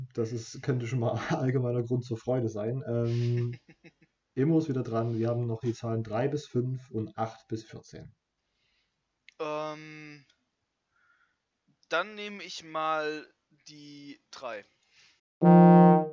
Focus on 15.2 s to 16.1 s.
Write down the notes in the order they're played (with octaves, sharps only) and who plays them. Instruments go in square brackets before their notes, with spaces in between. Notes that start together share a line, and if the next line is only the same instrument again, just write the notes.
[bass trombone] D#3 [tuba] F3